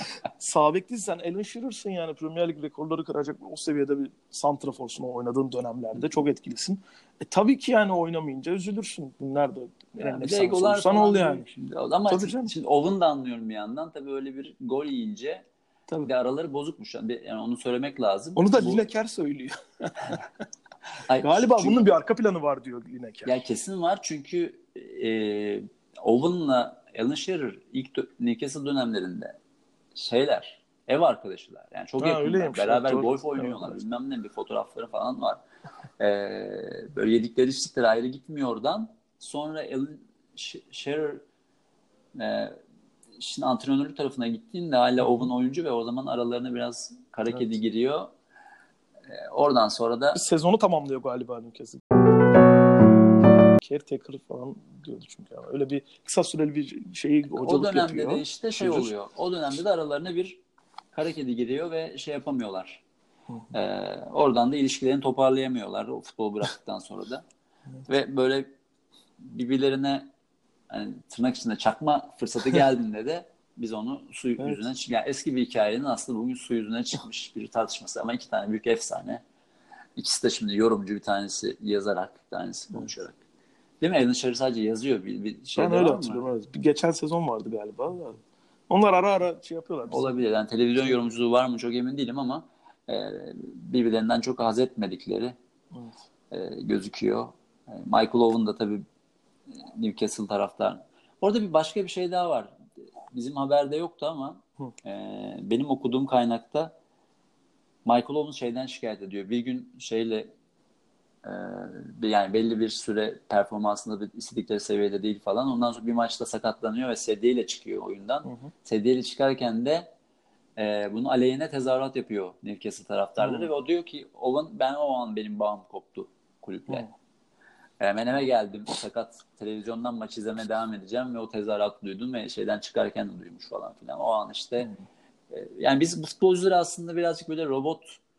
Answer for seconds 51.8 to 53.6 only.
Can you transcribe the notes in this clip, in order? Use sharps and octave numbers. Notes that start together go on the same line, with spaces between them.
B2 F#3 G4
A4
B4
B2 F#3 C#5
A2 F#3
A2 F#3 D5
D5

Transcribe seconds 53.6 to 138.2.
Caretaker falan diyordu çünkü. Yani. Öyle bir kısa süreli bir şeyi hocalık o dönemde yapıyor. de işte şey oluyor. O dönemde de aralarına bir kara kedi giriyor ve şey yapamıyorlar. Ee, oradan da ilişkilerini toparlayamıyorlar o futbol bıraktıktan sonra da. Ve böyle birbirlerine hani tırnak içinde çakma fırsatı geldiğinde de biz onu su Evet. yüzüne yani eski bir hikayenin aslında bugün su yüzüne çıkmış bir tartışması ama iki tane büyük efsane. İkisi de şimdi yorumcu bir tanesi yazarak bir tanesi konuşarak. Değil mi? Alan Shearer sadece yazıyor bir, bir şey Ben öyle hatırlıyorum. Evet. Bir geçen sezon vardı galiba. Onlar ara ara şey yapıyorlar. Biz. Olabilir. Yani televizyon yorumculuğu var mı çok emin değilim ama e, birbirlerinden çok haz etmedikleri Evet. e, gözüküyor. E, Michael Owen da tabii e, Newcastle taraftar. Orada bir başka bir şey daha var. Bizim haberde yoktu ama Hı. e, benim okuduğum kaynakta Michael Owen şeyden şikayet ediyor. Bir gün şeyle e, yani belli bir süre performansında bir istedikleri seviyede değil falan. Ondan sonra bir maçta sakatlanıyor ve sedyeyle çıkıyor oyundan. Hı hı. Sedyeyle çıkarken de e, bunu aleyhine tezahürat yapıyor Newcastle taraftarları Hı. ve o diyor ki Owen ben o an benim bağım koptu kulüple. Hı. Ben eve geldim sakat televizyondan maç izlemeye devam edeceğim ve o tezahürat duydum ve şeyden çıkarken de duymuş falan filan. O an işte e, yani biz futbolcuları aslında birazcık böyle robot